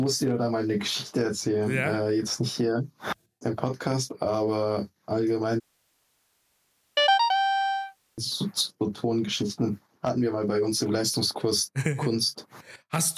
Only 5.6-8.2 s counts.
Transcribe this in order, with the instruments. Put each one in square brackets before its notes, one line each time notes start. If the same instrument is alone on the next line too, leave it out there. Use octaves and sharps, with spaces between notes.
[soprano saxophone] D5
G5
A#5
G5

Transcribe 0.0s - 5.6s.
muss dir da mal eine Geschichte erzählen. Ja? Äh, jetzt nicht hier im Podcast, aber allgemein